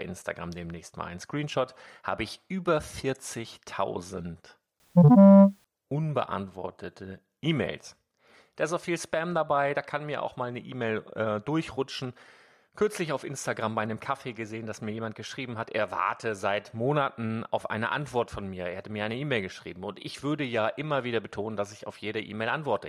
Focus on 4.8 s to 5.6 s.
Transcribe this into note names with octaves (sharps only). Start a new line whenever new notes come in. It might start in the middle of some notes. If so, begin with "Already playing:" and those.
F3
D3
B3
G3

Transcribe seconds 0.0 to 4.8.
Instagram demnächst mal einen Screenshot, habe ich über 40.000